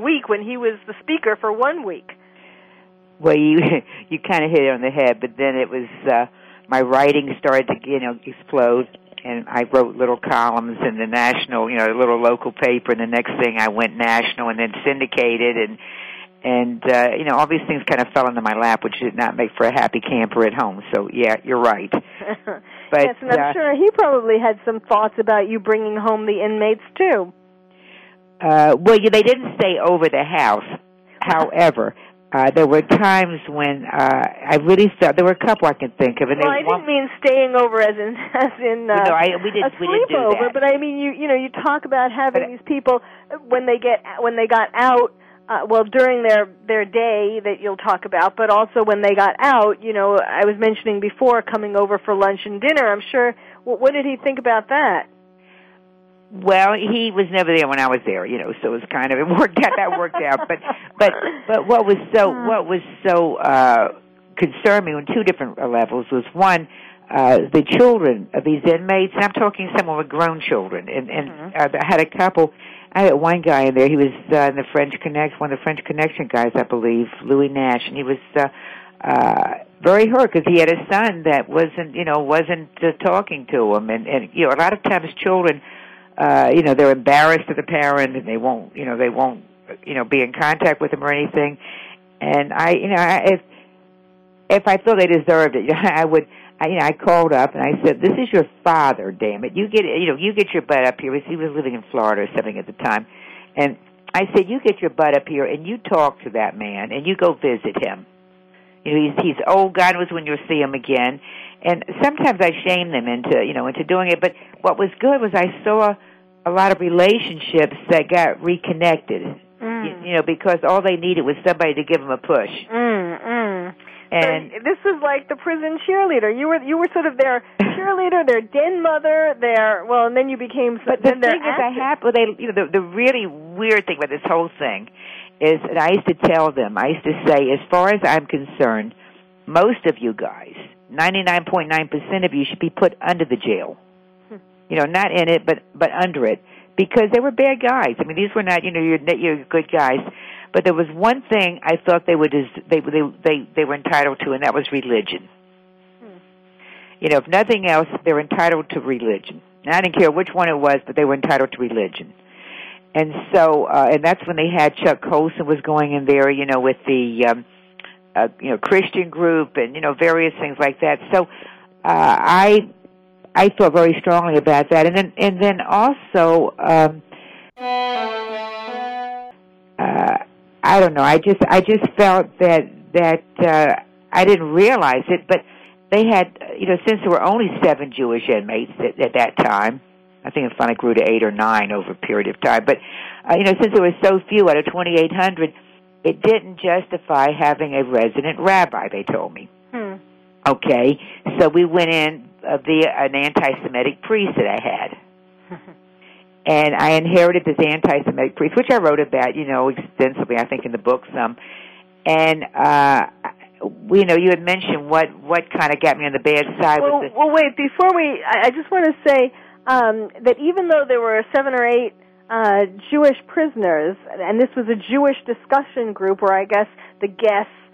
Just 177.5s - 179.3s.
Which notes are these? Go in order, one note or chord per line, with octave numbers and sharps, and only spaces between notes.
B3
A3
A3
B3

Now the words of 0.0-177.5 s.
week when he was the speaker for one week. Well, you you kind of hit it on the head, but then it was. uh my writing started to you know explode and I wrote little columns in the national, you know, a little local paper and the next thing I went national and then syndicated and and uh you know all these things kind of fell into my lap which did not make for a happy camper at home. So yeah, you're right. But yes, and I'm uh, sure he probably had some thoughts about you bringing home the inmates too. Uh well, yeah, they didn't stay over the house. However, uh, there were times when uh, I really felt there were a couple I can think of. And well, I didn't mean staying over as in as in uh, no, I, we didn't, a we didn't do sleepover, that. but I mean you you know you talk about having But- these people when they get when they got out. Uh, well, during their their day that you'll talk about, but also when they got out, you know, I was mentioning before coming over for lunch and dinner. I'm sure. What, what did he think about that? Well, he was never there when I was there, you know, so it was kind of it worked out. That worked out, but but but what was so what was so uh concerned me on two different uh, levels was one uh the children of these inmates. And I'm talking some with grown children, and and uh, I had a couple. I had one guy in there. He was uh, in the French Connect, one of the French Connection guys, I believe, Louis Nash, and he was. uh uh very hurt because he had a son that wasn't, you know, wasn't uh, talking to him, and and you know, a lot of times children, uh, you know, they're embarrassed to the parent, and they won't, you know, they won't, you know, be in contact with him or anything. And I, you know, I, if if I feel they deserved it, I would. I, you know, I called up and I said, "This is your father, damn it! You get, you know, you get your butt up here." He was living in Florida or something at the time, and I said, "You get your butt up here and you talk to that man and you go visit him." You know, he's he's old. God knows when you'll see him again. And sometimes I shame them into you know into doing it. But what was good was I saw a lot of relationships that got reconnected. Mm. You, you know, because all they needed was somebody to give them a push. Mm, mm. And so this was like the prison cheerleader. You were you were sort of their cheerleader, their den mother, their well, and then you became. But then the thing is, I have well, they you know the the really weird thing about this whole thing is that I used to tell them, I used to say, as far as I'm concerned, most of you guys, 99.9% of you should be put under the jail. Hmm. You know, not in it, but but under it, because they were bad guys. I mean, these were not, you know, you're you're good guys. But there was one thing I thought they would is they they they they were entitled to, and that was religion. Hmm. You know, if nothing else, they're entitled to religion. And I didn't care which one it was, but they were entitled to religion. And so, uh, and that's when they had Chuck Colson was going in there, you know, with the, um, uh, you know, Christian group and, you know, various things like that. So, uh, I, I felt very strongly about that. And then, and then also, um,